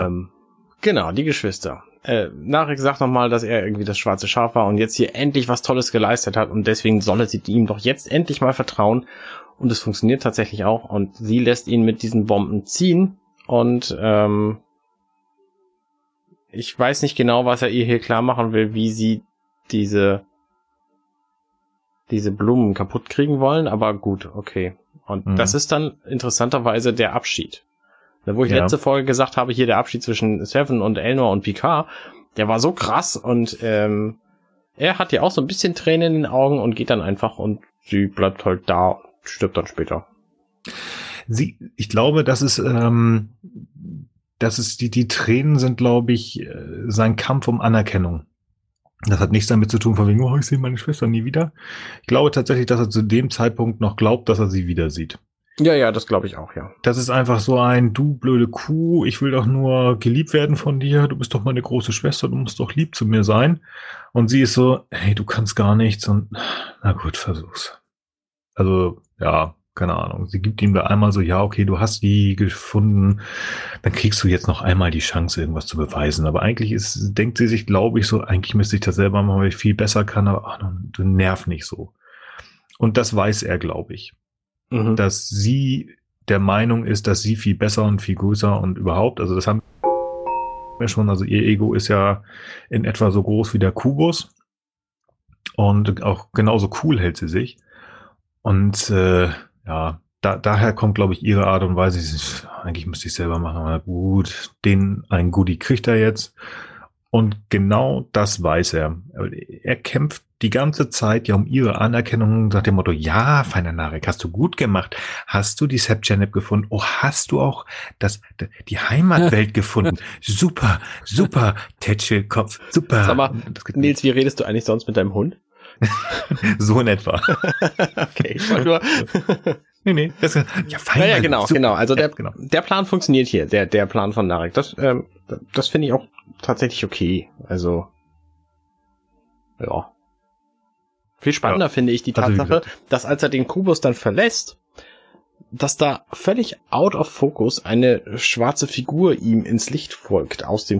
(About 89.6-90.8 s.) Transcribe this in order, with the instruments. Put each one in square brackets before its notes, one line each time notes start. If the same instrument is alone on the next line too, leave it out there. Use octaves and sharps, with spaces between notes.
[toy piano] F4 G#4 C5 G#5
A#5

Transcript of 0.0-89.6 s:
Ähm, genau, die Geschwister. Äh, Narek sagt nochmal, dass er irgendwie das schwarze Schaf war und jetzt hier endlich was Tolles geleistet hat und deswegen solle sie ihm doch jetzt endlich mal vertrauen. Und es funktioniert tatsächlich auch und sie lässt ihn mit diesen Bomben ziehen und ähm, ich weiß nicht genau, was er ihr hier klar machen will, wie sie diese diese Blumen kaputt kriegen wollen, aber gut, okay. Und Mhm. das ist dann interessanterweise der Abschied. Ne, Wo ich Ja. letzte Folge gesagt habe, hier der Abschied zwischen Seven und Elnor und Picard, der war so krass und ähm, er hat ja auch so ein bisschen Tränen in den Augen und geht dann einfach und sie bleibt halt da und stirbt dann später. Sie, ich glaube, das ist, ähm, das ist die, die Tränen sind, glaube ich, äh, sein Kampf um Anerkennung. Das hat nichts damit zu tun, von wegen, oh, ich sehe meine Schwester nie wieder. Ich glaube tatsächlich, dass er zu dem Zeitpunkt noch glaubt, dass er sie wieder sieht. Ja, ja, das glaube ich auch, ja. Das ist einfach so ein, du blöde Kuh, ich will doch nur geliebt werden von dir, du bist doch meine große Schwester, du musst doch lieb zu mir sein. Und sie ist so, hey, du kannst gar nichts und na gut, versuch's. Also, ja, keine Ahnung. Sie gibt ihm da einmal so, ja, okay, du hast die gefunden, dann kriegst du jetzt noch einmal die Chance, irgendwas zu beweisen. Aber eigentlich ist, denkt sie sich, glaube ich, so, eigentlich müsste ich das selber machen, weil ich viel besser kann, aber ach, du nerv nicht so. Und das weiß er, glaube ich Mhm. dass sie der Meinung ist, dass sie viel besser und viel größer und überhaupt, also das haben